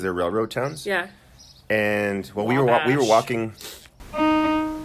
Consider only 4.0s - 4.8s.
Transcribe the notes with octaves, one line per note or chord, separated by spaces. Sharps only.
D#4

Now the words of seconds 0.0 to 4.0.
they're railroad towns. yeah. And well, we were we were walking